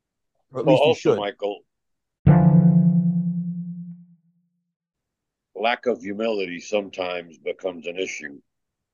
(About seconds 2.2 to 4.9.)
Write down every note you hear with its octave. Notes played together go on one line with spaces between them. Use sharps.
D3 E3 F3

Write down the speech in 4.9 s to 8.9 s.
lack of humility sometimes becomes an issue